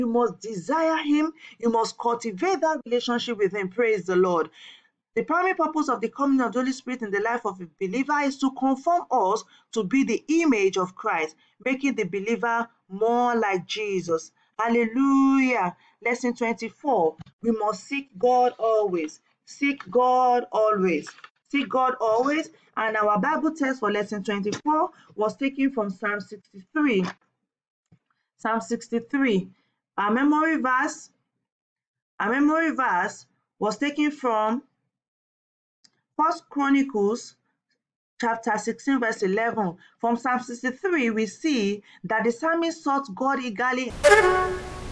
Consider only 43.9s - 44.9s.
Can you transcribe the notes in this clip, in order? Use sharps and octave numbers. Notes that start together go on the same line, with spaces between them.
D5
G#4
A4
F#4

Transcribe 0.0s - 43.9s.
you must desire Him. You must cultivate that relationship with Him. Praise the Lord. The primary purpose of the coming of the Holy Spirit in the life of a believer is to conform us to be the image of Christ, making the believer more like Jesus. Hallelujah. Lesson 24. We must seek God always. Seek God always. Seek God always. And our Bible text for lesson 24 was taken from Psalm 63. Psalm 63. Our memory verse, our memory verse was taken from First Chronicles chapter 16, verse 11. From Psalm 63, we see that the psalmist sought God eagerly